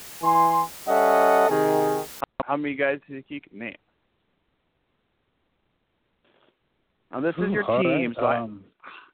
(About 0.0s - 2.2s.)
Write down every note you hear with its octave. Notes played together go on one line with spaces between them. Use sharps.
E3 G#5 C6
G3 C#4 A4 D#5 E5 F#5
C3 D#3 G#4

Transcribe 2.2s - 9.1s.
How many guys do you think you can name? Now this is your team, right, so um,